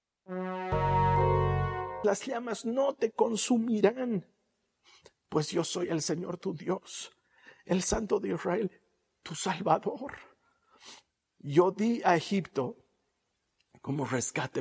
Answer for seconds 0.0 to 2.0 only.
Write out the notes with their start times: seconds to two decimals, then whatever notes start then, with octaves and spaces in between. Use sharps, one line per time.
0.29 F#3
0.72 F#1 A#4 D#5
1.16 F#4 A4 C5 C6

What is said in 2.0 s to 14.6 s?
las llamas no te consumirán pues yo soy el Señor tu Dios, el Santo de Israel, tu Salvador. Yo di a Egipto como rescate